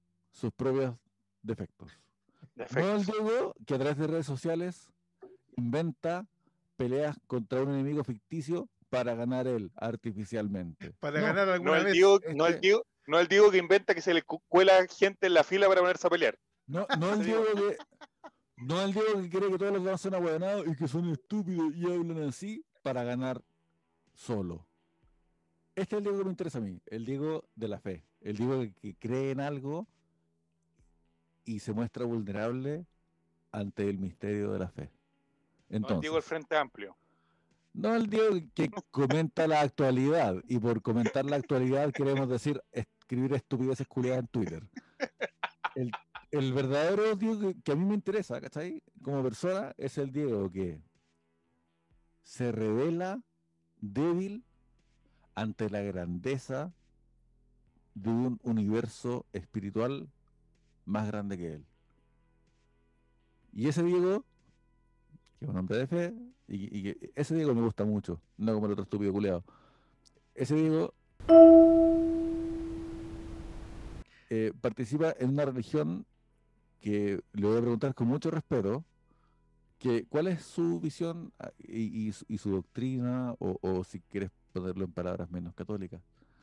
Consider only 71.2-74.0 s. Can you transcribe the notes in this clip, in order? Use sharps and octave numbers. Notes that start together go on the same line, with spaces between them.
E4 E5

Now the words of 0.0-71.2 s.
sus propios defectos. defecto. No el Diego que a través de redes sociales inventa peleas contra un enemigo ficticio para ganar él artificialmente. Para No, ganar No alguna el, vez. Diego, este- no, el Diego, no el Diego que inventa que se le cu- cuela gente en la fila para ponerse a pelear. No, no el. Diego que no el Diego que cree que todos los demás son ahueonados y que son estúpidos y hablan así para ganar solo. Este es el Diego que me interesa a mí, el Diego de la fe, el Diego que, que cree en algo y se muestra vulnerable ante el misterio de la fe. No Entonces, el Diego del Frente Amplio. No el Diego que comenta la actualidad y por comentar la actualidad queremos decir escribir estupideces culiadas en Twitter. El, verdadero Diego que, que a mí me interesa, ¿cachai? Como persona es el Diego que se revela débil ante la grandeza de un universo espiritual más grande que él. Y ese Diego, que es un hombre de fe, y, y que ese Diego me gusta mucho, no como el otro estúpido culeado. Ese Diego